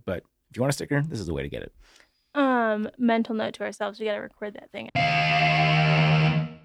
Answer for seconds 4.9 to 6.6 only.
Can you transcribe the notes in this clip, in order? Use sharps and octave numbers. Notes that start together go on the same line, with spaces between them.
D#2 F5